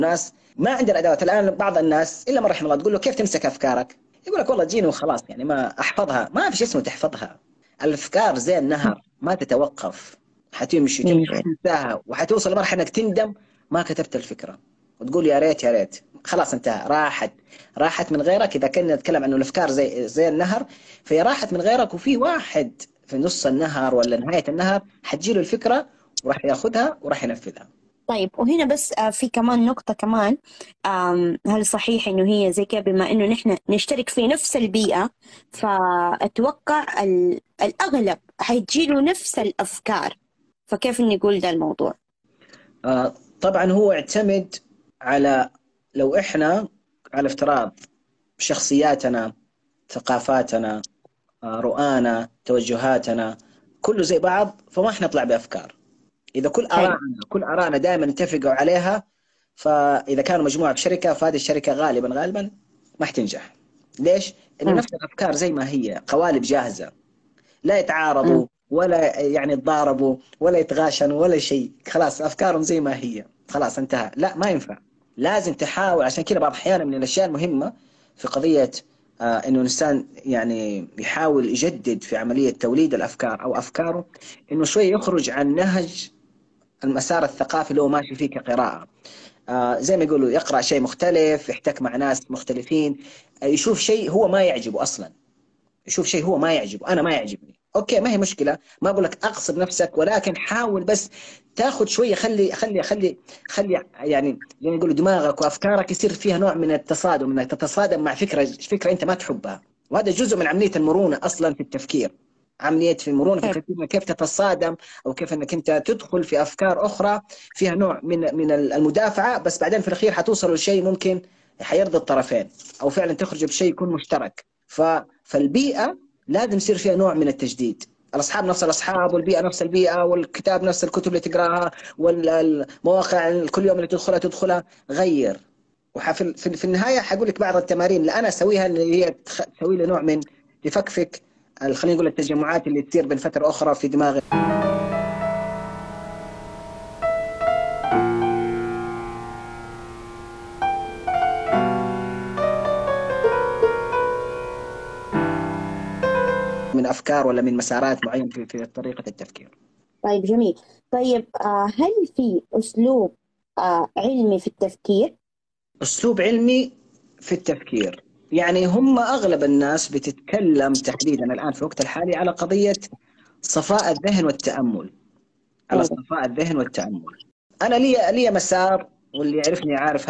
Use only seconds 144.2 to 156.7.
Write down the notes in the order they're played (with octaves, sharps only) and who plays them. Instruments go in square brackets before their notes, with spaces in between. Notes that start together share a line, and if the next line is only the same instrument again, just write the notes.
[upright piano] G#2 E3 G3 G#5
D#5
D5
E5
E5
E5
E5
F5
G5
A#2 F3 F#5
G5
G5
F#5
F5
F#5
E5
B2 G3 F5
D5
D#5
D5
C#5
C5
A#4
B4
A#4
B4
G2 E3 G3
C5
B4
C5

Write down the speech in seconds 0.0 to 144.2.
ناس ما عندنا ادوات الآن بعض الناس إلا من رحم الله تقول له كيف تمسك أفكارك؟ يقول لك والله تجيني وخلاص يعني ما أحفظها. ما في شيء اسمه تحفظها. الأفكار زي النهر ما تتوقف حتمشي تنساها وحتوصل لمرحلة إنك تندم ما كتبت الفكرة. وتقول يا ريت يا ريت. خلاص انتهى. راحت. راحت من غيرك. إذا كنا نتكلم عنه الأفكار زي زي النهر فهي راحت من غيرك وفي واحد في نص النهر ولا نهاية النهر حتجي له الفكرة وراح ياخذها وراح ينفذها. طيب وهنا بس آه، في كمان نقطة كمان. هل صحيح إنه هي زي كذا بما إنه نحن نشترك في نفس البيئة فأتوقع الأغلب حيجيله نفس الأفكار. فكيف نقول ده الموضوع؟ آه طبعا هو يعتمد على لو إحنا على افتراض شخصياتنا ثقافاتنا آه رؤانا توجهاتنا كله زي بعض فما حنطلع بأفكار. إذا كل ارائنا كل ارائنا دائما اتفقوا عليها فإذا كانوا مجموعة بشركة فهذه الشركة غالبا غالبا ما حتنجح. ليش؟ انه نفس الأفكار زي ما هي قوالب جاهزة. لا يتعارضوا ولا يعني يتضاربوا ولا يتغاشنوا ولا شيء. خلاص أفكارهم زي ما هي. خلاص انتهى. لا ما ينفع. لازم تحاول. عشان كذا بعض الأحيان من الأشياء المهمة في قضية آه إنه الإنسان يعني يحاول يجدد في عملية توليد الأفكار أو أفكاره إنه شوي يخرج عن نهج المسار الثقافي اللي هو ماشي فيه كقراءة. آه زي ما يقولوا يقرأ شيء مختلف يحتك مع ناس مختلفين. آه يشوف شيء هو ما يعجبه أصلا. يشوف شيء هو ما يعجبه. أنا ما يعجبني. أوكي ما هي مشكلة. ما أقول لك أغصب نفسك ولكن حاول بس تاخذ شوية خلي خلي خلي خلي يعني زي ما يقولوا دماغك وأفكارك يصير فيها نوع من التصادم إنك تتصادم مع فكرة فكرة أنت ما تحبها. وهذا جزء من عملية المرونة أصلا في التفكير. عملية في مرونة في كيف تتصادم أو كيف إنك أنت تدخل في أفكار أخرى فيها نوع من من المدافعة بس بعدين في الأخير حتوصلوا لشيء ممكن حيرضي الطرفين أو فعلا تخرج بشيء يكون مشترك. ف فالبيئة لازم يصير فيها نوع من التجديد. الأصحاب نفس الأصحاب والبيئة نفس البيئة والكتاب نفس الكتب اللي تقراها والمواقع كل يوم اللي تدخلها تدخلها. غير. وفي في النهاية حقول لك بعض التمارين اللي أنا أسويها اللي هي تسوي لي نوع من تفكفك خلينا نقول التجمعات اللي تصير بين فترة أخرى في دماغي